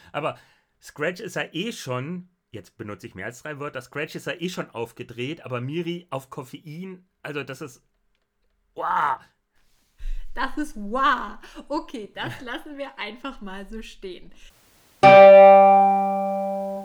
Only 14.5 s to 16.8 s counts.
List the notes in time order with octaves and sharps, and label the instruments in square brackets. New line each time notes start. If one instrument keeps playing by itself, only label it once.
[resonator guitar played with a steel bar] G3 G4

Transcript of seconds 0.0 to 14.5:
Aber Scratch ist ja eh schon, jetzt benutze ich mehr als drei Wörter, Scratch ist ja eh schon aufgedreht, aber Miri auf Koffein, also das ist. Wow! Das ist wow. Okay, das lassen wir einfach mal so stehen.